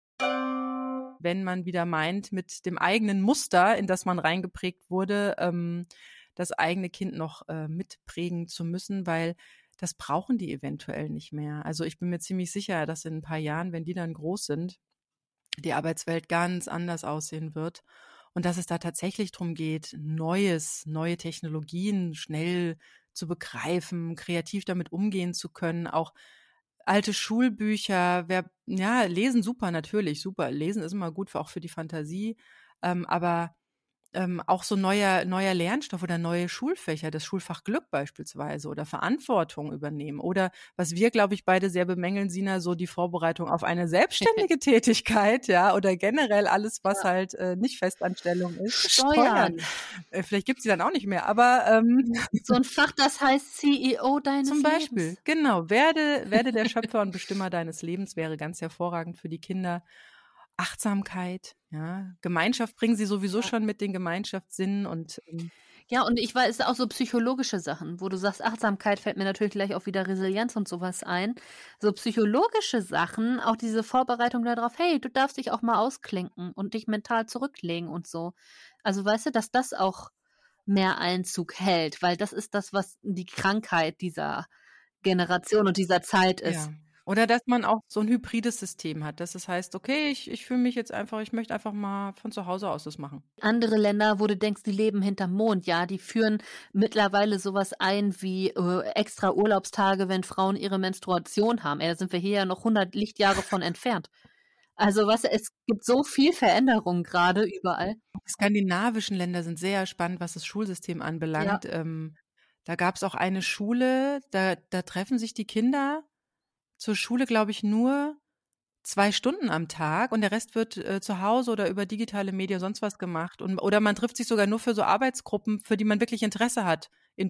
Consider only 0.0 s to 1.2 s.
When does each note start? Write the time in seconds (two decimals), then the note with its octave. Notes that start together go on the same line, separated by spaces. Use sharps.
0.20 C4 D5 F#5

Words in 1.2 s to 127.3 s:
wenn man wieder meint, mit dem eigenen Muster, in das man reingeprägt wurde, ähm, das eigene Kind noch äh, mitprägen zu müssen, weil das brauchen die eventuell nicht mehr. Also ich bin mir ziemlich sicher, dass in ein paar Jahren, wenn die dann groß sind, die Arbeitswelt ganz anders aussehen wird und dass es da tatsächlich darum geht, Neues, neue Technologien schnell zu begreifen, kreativ damit umgehen zu können, auch alte Schulbücher, wer, ja, lesen super natürlich, super. Lesen ist immer gut, auch für die Fantasie. Ähm, aber ähm, auch so neuer, neuer Lernstoff oder neue Schulfächer, das Schulfach Glück beispielsweise oder Verantwortung übernehmen. Oder was wir, glaube ich, beide sehr bemängeln, Sina, so die Vorbereitung auf eine selbstständige Tätigkeit, ja, oder generell alles, was ja. halt äh, nicht Festanstellung ist. Steuern. Äh, vielleicht gibt's die dann auch nicht mehr, aber ähm, so ein Fach, das heißt CEO deines Zum Beispiel, Lebens. genau. Werde, werde der Schöpfer und Bestimmer deines Lebens wäre ganz hervorragend für die Kinder. Achtsamkeit, ja, Gemeinschaft bringen sie sowieso ja. schon mit den Gemeinschaftssinnen und ähm, ja, und ich weiß auch so psychologische Sachen, wo du sagst, Achtsamkeit fällt mir natürlich gleich auch wieder Resilienz und sowas ein. So psychologische Sachen, auch diese Vorbereitung darauf, hey, du darfst dich auch mal ausklinken und dich mental zurücklegen und so. Also weißt du, dass das auch mehr Einzug hält, weil das ist das, was die Krankheit dieser Generation und dieser Zeit ist. Ja. Oder dass man auch so ein hybrides System hat, dass es heißt, okay, ich, ich fühle mich jetzt einfach, ich möchte einfach mal von zu Hause aus das machen. Andere Länder, wo du denkst, die leben hinterm Mond, ja, die führen mittlerweile sowas ein wie äh, extra Urlaubstage, wenn Frauen ihre Menstruation haben. Ey, da sind wir hier ja noch 100 Lichtjahre von entfernt. Also was, es gibt so viel Veränderung gerade überall. Die skandinavischen Länder sind sehr spannend, was das Schulsystem anbelangt. Ja. Ähm, da gab es auch eine Schule, da, da treffen sich die Kinder zur Schule, glaube ich, nur zwei Stunden am Tag und der Rest wird äh, zu Hause oder über digitale Medien sonst was gemacht und oder man trifft sich sogar nur für so Arbeitsgruppen, für die man wirklich Interesse hat in